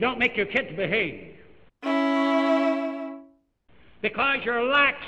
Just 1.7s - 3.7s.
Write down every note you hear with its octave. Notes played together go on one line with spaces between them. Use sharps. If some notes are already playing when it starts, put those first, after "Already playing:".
C#4 E4